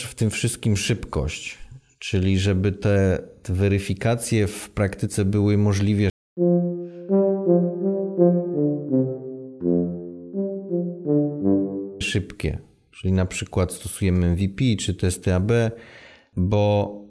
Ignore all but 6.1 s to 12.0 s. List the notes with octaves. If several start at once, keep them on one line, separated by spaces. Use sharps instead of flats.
F3
G3
F3
G3
F3
D3
C3
F2
G3
F3
D3
G2